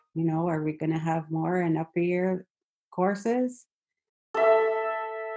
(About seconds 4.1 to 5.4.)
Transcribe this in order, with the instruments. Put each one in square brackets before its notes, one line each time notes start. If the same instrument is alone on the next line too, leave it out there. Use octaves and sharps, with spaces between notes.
[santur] A4 E5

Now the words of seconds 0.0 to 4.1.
you know are we going to have more in upper year courses?